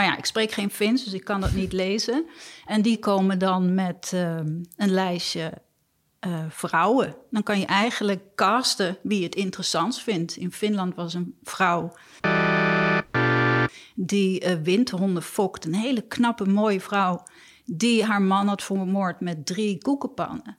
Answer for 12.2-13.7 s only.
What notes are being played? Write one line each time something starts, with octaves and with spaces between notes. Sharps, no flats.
E3 G3 F#4 A4 D5 D#5
B2 D4 F4 G4 A4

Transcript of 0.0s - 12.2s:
Maar ja, ik spreek geen Fins, dus ik kan dat niet lezen. En die komen dan met ehm, een lijstje eh, vrouwen. Dan kan je eigenlijk casten wie het interessant vindt. In Finland was een vrouw